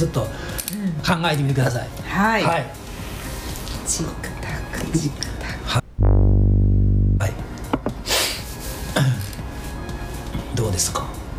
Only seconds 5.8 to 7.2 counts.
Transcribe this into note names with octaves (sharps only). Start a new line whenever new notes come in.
G1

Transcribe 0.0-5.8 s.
ちょっと考えてみてください、はい。はい。チクタクチクタク。